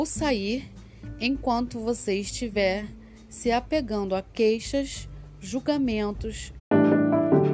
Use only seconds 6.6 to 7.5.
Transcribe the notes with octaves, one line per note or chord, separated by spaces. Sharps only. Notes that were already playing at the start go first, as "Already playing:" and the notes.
A2 E3 G3 D4
D4
E4
D3 F#3 A3 G4